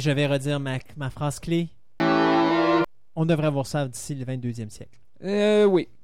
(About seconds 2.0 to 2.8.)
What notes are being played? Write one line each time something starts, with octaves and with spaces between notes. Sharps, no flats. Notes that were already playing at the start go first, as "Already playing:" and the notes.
Already playing: E3 A3 C#4 G4
F4 A#4 D5